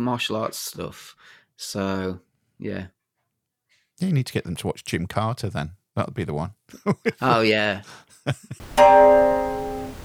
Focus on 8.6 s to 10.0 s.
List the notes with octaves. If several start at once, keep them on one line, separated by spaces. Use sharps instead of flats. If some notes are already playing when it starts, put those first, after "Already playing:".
C4 G#4 D5 A#5